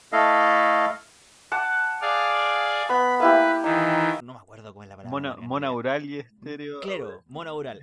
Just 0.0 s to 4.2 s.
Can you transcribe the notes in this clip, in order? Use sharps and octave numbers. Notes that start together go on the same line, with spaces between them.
A3 E4 A4 D#5 F5
F#5 A5 D6
G#4 D5 F5
B3 B5
A#3 E4 G4 B4
D#3 E3 D#4